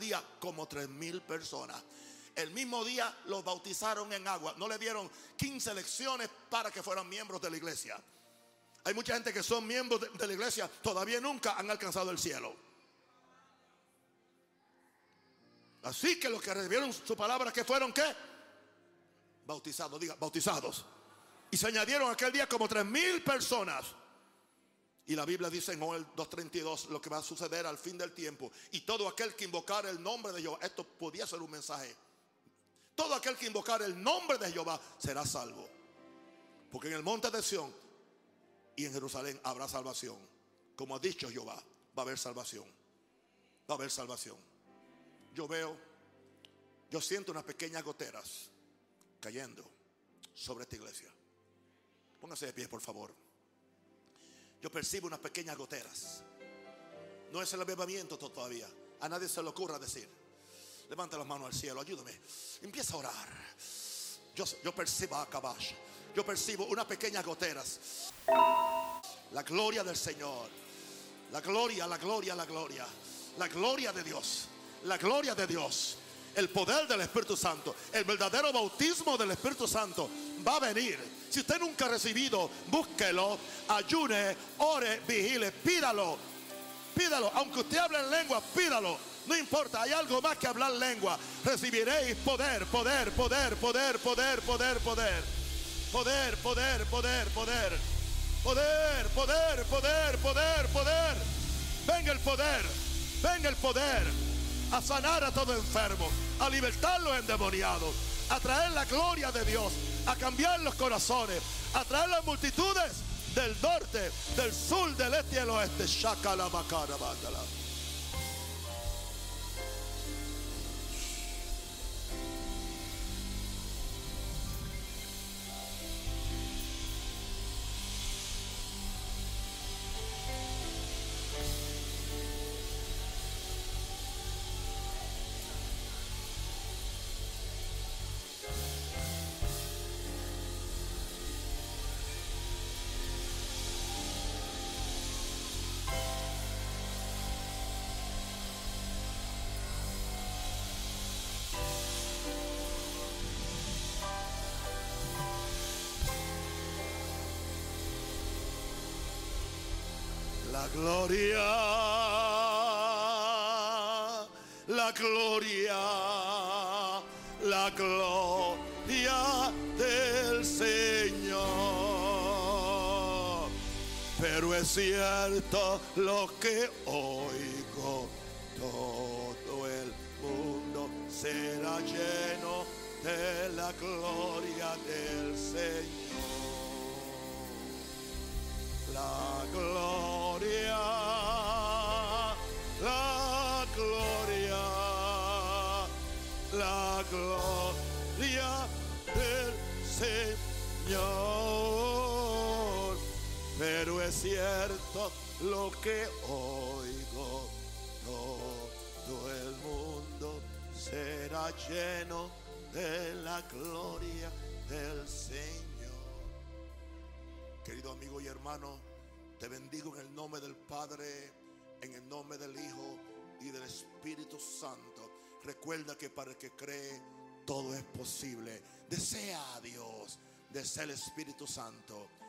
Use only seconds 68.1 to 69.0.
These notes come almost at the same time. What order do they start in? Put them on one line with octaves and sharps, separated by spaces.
E5 A#5 E6 B5